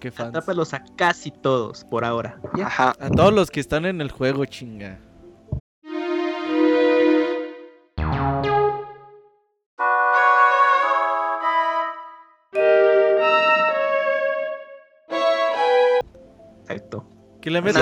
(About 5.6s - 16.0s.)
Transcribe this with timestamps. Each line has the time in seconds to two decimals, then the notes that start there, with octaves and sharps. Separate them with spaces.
5.82 D#4 F4
6.50 B4
7.98 D#2
8.12 C#3
8.44 G#4
9.79 D4 F#4 B4
10.14 C#5
10.82 E4 G#4
11.42 E4 D#5 B5
12.55 G4 A#4 D#5
13.20 A#5 E6
13.72 C#5
15.10 E4 C#5 E5 C#6
15.51 B4 G5 G#5 B5